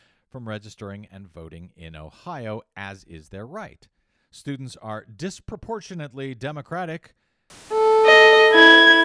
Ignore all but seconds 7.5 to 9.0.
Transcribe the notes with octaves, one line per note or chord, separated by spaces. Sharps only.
A4
D#5
E4 G#6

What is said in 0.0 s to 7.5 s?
from registering and voting in Ohio, as is their right. students are disproportionately Democratic,